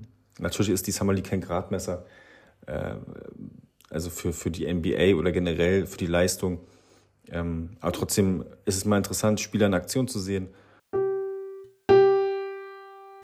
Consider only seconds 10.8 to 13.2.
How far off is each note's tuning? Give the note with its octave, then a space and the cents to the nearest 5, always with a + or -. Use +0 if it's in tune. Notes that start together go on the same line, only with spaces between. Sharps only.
G4 -20
G4 -5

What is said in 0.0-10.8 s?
natürlich ist die Summer League kein Gradmesser. Äh, also für für die NBA oder generell für die Leistung ähm, aber trotzdem ist es mal interessant, Spieler in Aktion zu sehen.